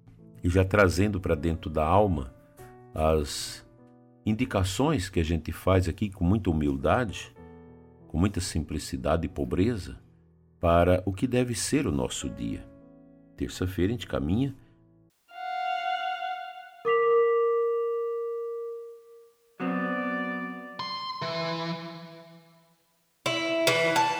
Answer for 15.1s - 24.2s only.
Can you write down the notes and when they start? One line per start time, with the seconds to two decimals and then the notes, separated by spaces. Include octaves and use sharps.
15.34 F5 F#5
16.85 A#4 D6 B6 F7
19.60 F#3 B3 C4 D5
20.80 C6
21.22 E3
23.26 E4
23.67 E3
23.96 A5